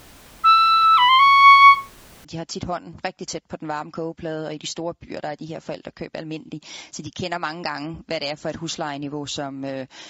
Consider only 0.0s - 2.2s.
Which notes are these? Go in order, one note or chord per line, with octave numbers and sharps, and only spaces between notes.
E6
B5
C6
C#6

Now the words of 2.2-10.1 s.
De har tit hånden rigtig tæt på den varme kogeplade, og i de store byer, der er de her forældre køb almindelige. Så de kender mange gange, hvad det er for et huslejeniveau, som, øh,